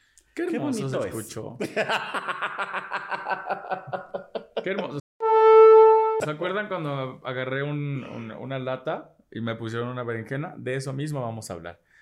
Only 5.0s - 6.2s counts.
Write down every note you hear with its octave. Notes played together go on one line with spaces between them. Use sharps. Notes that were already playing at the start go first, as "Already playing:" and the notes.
A4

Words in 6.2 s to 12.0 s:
¿Se acuerdan cuando agarré un- un- una lata y me pusieron una berenjena? De eso mismo vamos a hablar.